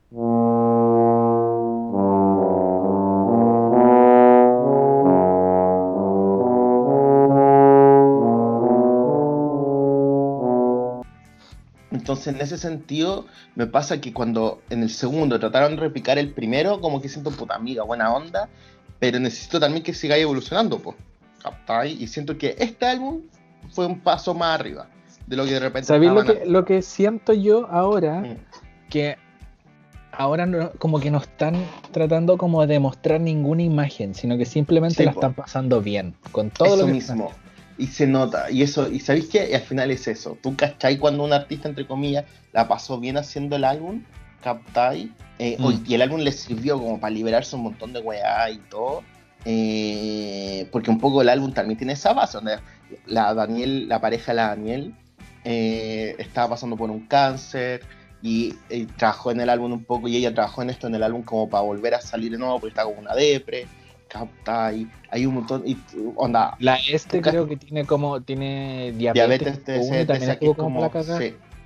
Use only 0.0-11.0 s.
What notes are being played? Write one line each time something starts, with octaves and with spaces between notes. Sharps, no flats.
A#2
G2
F#2
G2
A#2
B2
C#3
F#2
G2
B2
C#3
C#3
A#2
B2
D3
C#3
B2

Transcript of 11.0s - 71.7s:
Entonces, en ese sentido, me pasa que cuando en el segundo trataron de replicar el primero, como que siento puta amiga, buena onda, pero necesito también que siga evolucionando, pues, Y siento que este álbum fue un paso más arriba de lo que de repente. ¿Sabéis lo que, lo que siento yo ahora? Mm. Que ahora como que no están tratando como de mostrar ninguna imagen, sino que simplemente la están pasando bien, con todo lo mismo. Y se nota, y eso, y sabéis que al final es eso. Tú cachai cuando un artista, entre comillas, la pasó bien haciendo el álbum, captai, eh, mm. y el álbum le sirvió como para liberarse un montón de weá y todo. Eh, porque un poco el álbum también tiene esa base, donde la Daniel, la pareja de la Daniel, eh, estaba pasando por un cáncer, y, trabajó en el álbum un poco y ella trabajó en esto en el álbum como para volver a salir de nuevo porque está como una depre capta y hay un montón y onda la este creo que tiene como tiene diabetes, diabetes también como, sí,